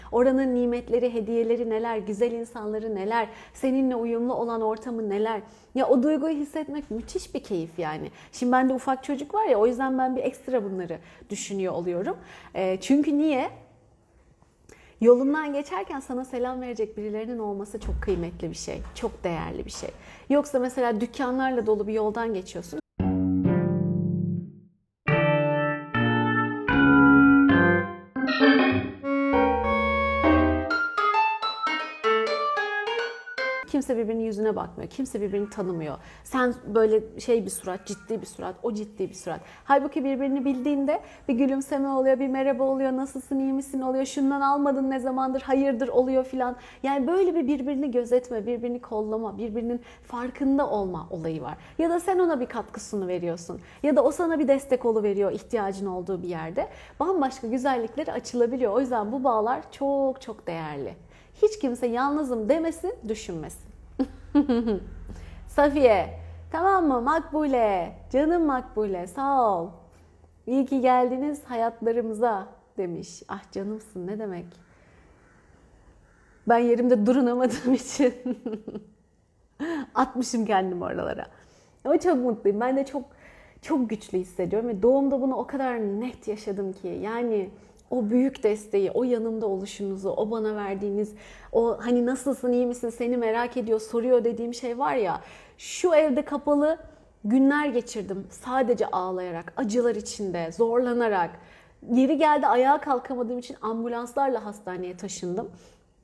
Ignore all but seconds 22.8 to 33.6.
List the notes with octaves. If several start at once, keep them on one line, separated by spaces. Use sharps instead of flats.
F#2
G#2 D3 F3 G3
D3 E3 D4 G4 A4
A#2 D4 G#4 A4
F1 C#2 C#4 B4 F#5
G2 F3 F4 G5
C4
D#5 E6 F6
C4 C#4 A4 D5 G6
C4 F#4 D#5 G#5
G2
C#4
D2 A#4 B4 G5
D2 C#5
E2 D#4 G4 C5 E5
F6
G#4
A5
E6
D#4
D#5
A3
D5
G#4
A#4
F#6
C5